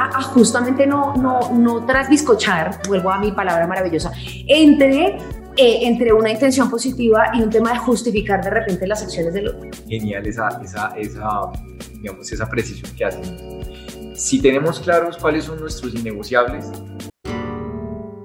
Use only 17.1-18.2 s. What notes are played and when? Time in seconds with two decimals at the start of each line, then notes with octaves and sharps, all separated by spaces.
17.25 D#1 G#2 D3 G3 A#3 F#4 B5
17.62 A3